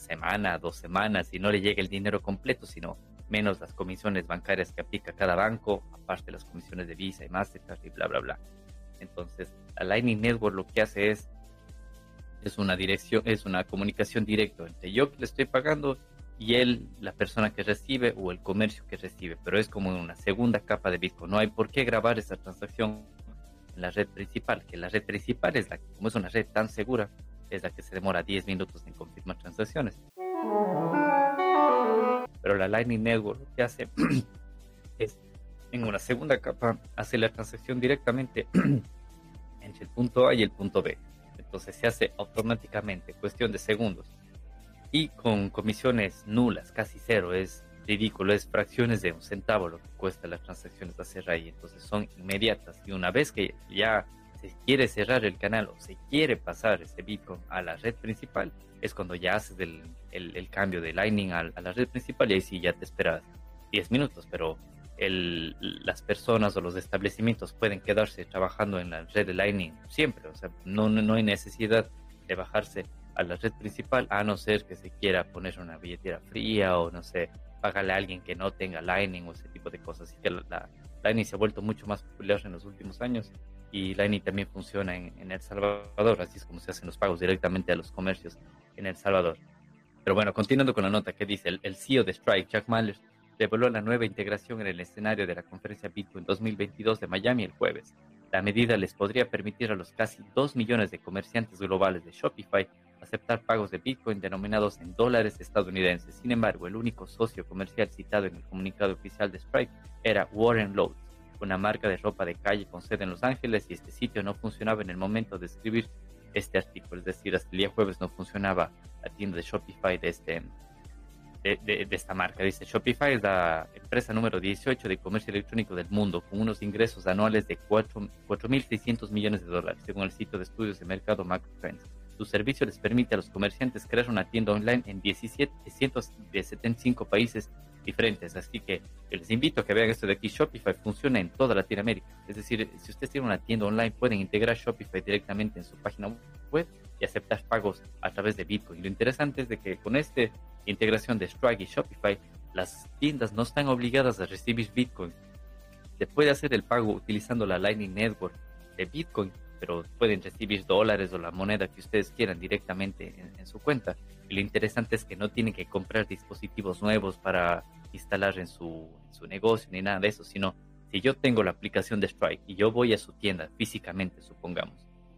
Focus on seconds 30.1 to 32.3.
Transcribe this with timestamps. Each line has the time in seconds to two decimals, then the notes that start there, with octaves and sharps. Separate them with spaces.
30.19 F#4
30.34 E4
30.44 A3
30.49 G#3
30.64 F#3
30.74 D3
30.79 E3
30.94 D4
31.10 C#4
31.39 F#4
31.55 D4
31.69 B3
31.84 A3
31.99 B3